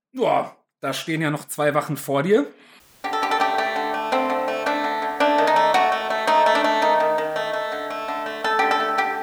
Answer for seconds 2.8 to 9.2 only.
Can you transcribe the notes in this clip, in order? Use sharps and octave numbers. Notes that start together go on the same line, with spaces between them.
D3 G4
A4
D3 G4
A4
A3 G4
A3 G4
D3
A3
D3 C4
D3
A3
A3 D4
D3
D3
A3 D4
D#3
D#4
A3
A3 F#4
A3
A3
A3 D#4
A3
D4
A3
D#3 D#4
D#3
D#3
A3
A3
D3
A3
D3
A3
A3 A4
D3 G4
A4
A3
D3 G4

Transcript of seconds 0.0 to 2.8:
ja, da stehen ja noch zwei Wachen vor dir.